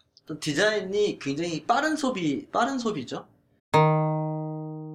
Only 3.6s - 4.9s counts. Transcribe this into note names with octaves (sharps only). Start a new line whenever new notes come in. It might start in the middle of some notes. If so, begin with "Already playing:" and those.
D#3